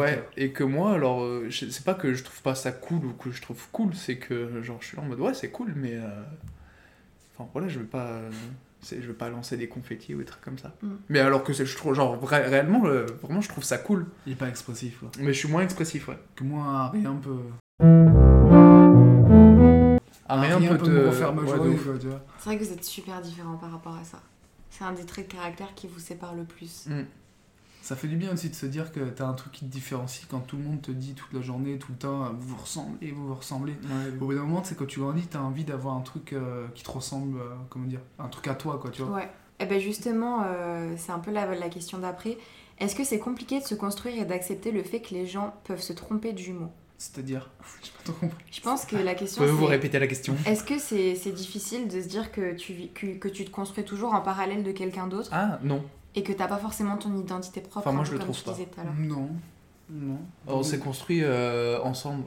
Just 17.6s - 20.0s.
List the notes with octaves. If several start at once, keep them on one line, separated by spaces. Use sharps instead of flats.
E3
C2
F3 D4
B2
E2 A3
B3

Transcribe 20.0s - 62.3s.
Ah, rien, peut peut te. me refaire ma ouais, de journée, vois. C'est vrai que vous êtes super différents par rapport à ça. C'est un des traits de caractère qui vous sépare le plus. Mm. Ça fait du bien aussi de se dire que t'as un truc qui te différencie quand tout le monde te dit toute la journée, tout le temps, euh, vous vous ressemblez, vous vous ressemblez. Ouais, Au bout d'un moment, c'est quand tu grandis, t'as envie d'avoir un truc euh, qui te ressemble, euh, comment dire, un truc à toi, quoi, tu vois. Ouais. Et ben justement, euh, c'est un peu la, la question d'après. Est-ce que c'est compliqué de se construire et d'accepter le fait que les gens peuvent se tromper de jumeaux C'est-à-dire, j'ai pas trop compris. Je pense que la question Pouvez-vous répéter la question? est-ce que c'est c'est difficile de se dire que tu, vis- que, que tu te construis toujours en parallèle de quelqu'un d'autre Ah non. et que t'as pas forcément ton identité propre Enfin, moi, un je le trouve pas. Non. Non. On s'est construit euh, ensemble.